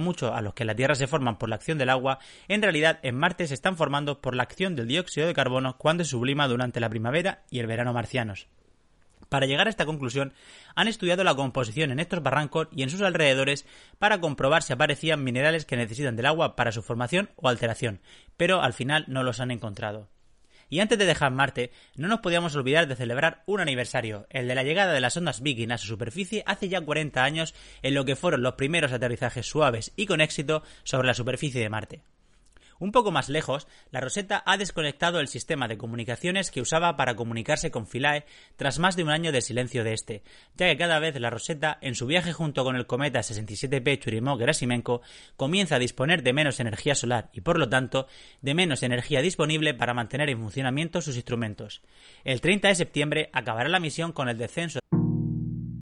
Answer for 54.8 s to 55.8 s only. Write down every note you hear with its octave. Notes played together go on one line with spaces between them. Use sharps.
A#1 A#2 D#3 F3